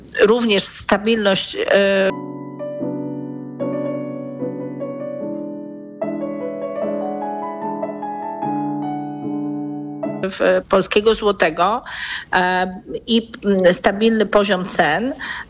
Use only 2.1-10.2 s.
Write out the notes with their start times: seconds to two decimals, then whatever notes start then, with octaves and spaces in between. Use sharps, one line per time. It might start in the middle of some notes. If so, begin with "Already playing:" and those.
Already playing: C#3 F#3 B3 D4 B5
2.59 D5
2.79 C#3 F#3 B3 D4
3.59 C#3 F#3 B3 D4 C#5
3.73 D5
3.85 C#5
4.39 C#3 F#3 B3 D4 B4
4.60 B4
4.80 C#5
5.00 D5
5.20 E3 G#3 D4
6.01 E3 G#3 D4 E5
6.21 C#5
6.40 B4
6.62 C#5
6.75 D5
6.81 E3 G#3 D4 E5
7.01 F#5
7.22 G#5
7.42 B5
7.61 E3 G#3 D4 A5
7.82 E5
8.02 G#5
8.22 A5
8.42 D3 G#3 D4 G#5
8.82 F#5
9.22 D3 G#3 D4
10.03 D3 G#3 D4 E5